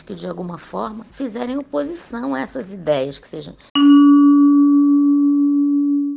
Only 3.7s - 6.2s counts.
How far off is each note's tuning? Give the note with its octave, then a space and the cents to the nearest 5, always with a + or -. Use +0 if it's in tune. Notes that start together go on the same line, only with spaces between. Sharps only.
D4 -45